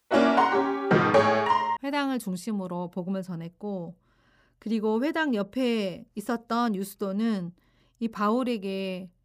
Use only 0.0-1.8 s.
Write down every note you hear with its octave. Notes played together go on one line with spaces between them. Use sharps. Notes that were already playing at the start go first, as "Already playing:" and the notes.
A#3 C#4 D4 E4 F#4 B4
F#5 A#5 C6
C#4 G4
G#2 B2 D#3 F3
A2 G#4 C#5 G5
A#5 C6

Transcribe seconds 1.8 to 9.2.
회당을 중심으로 복음을 전했고 그리고 회당 옆에 있었던 유수도는 이 바울에게